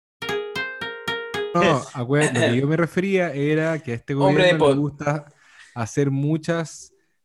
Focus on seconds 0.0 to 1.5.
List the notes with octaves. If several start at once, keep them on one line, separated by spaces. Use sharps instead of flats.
A#4
G#4
C5
A#4
A#4
G#4